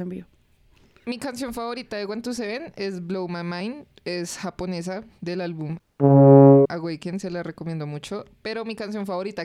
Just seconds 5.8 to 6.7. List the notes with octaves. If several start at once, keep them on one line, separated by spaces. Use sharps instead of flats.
C#3